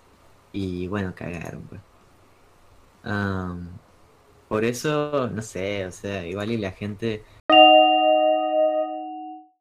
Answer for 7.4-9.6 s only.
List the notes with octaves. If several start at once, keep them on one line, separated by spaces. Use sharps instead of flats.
D#4 D#5 F#5 F7